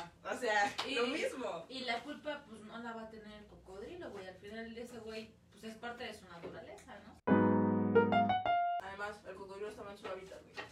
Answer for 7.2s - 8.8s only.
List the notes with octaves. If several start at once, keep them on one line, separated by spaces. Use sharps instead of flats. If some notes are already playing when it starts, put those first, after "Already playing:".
G#2 F#3 B3 D#4 B4
A#4
F5
F#5
F5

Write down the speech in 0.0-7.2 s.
O sea, Y- lo mismo. Y la culpa, pues no la va a tener el cocodrilo, güey. Al final, ese güey, pues es parte de su naturaleza, ¿no?